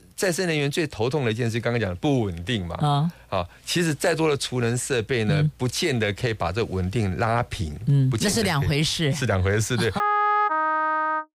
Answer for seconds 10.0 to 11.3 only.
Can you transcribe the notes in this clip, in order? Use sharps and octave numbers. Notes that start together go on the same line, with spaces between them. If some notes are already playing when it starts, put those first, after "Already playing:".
Already playing: G#4
D#4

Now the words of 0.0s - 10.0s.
再生能源最头痛的一件事，刚刚讲的不稳定嘛。啊，好，其实再多的储能设备呢，不见得可以把这稳定拉平。嗯，这是两回事，是两回事，对。